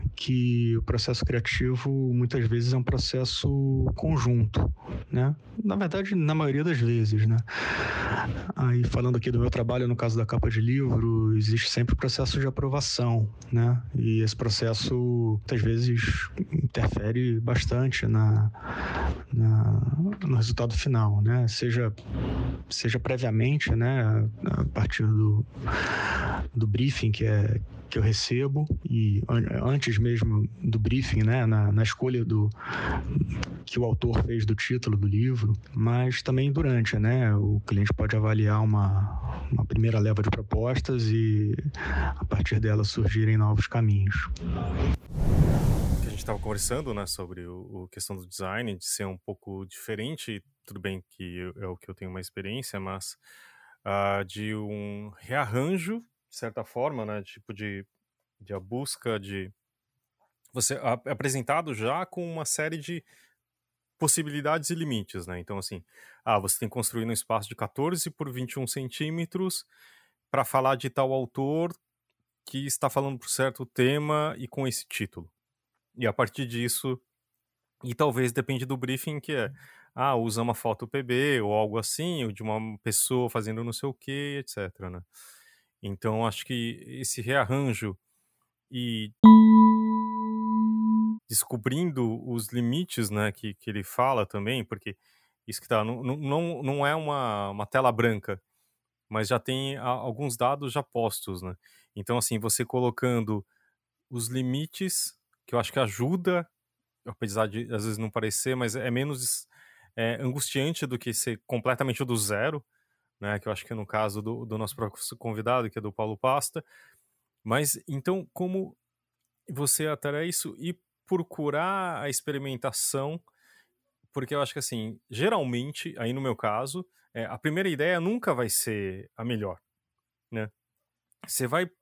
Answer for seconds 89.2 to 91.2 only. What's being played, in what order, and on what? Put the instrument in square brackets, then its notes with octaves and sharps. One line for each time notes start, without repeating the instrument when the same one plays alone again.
[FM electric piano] A3 B5